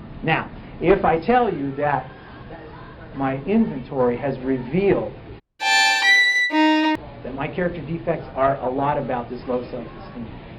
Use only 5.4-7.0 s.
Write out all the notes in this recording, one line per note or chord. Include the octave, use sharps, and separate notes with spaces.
G5 A5
B6
D#4